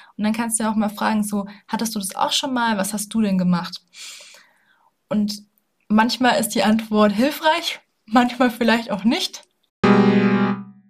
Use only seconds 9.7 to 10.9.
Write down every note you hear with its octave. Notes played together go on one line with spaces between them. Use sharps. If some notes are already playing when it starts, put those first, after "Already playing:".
B2 G3 G#3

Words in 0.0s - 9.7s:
Und dann kannst du ja auch mal fragen, so, hattest du das auch schon mal? Was hast du denn gemacht? Und manchmal ist die Antwort hilfreich, manchmal vielleicht auch nicht.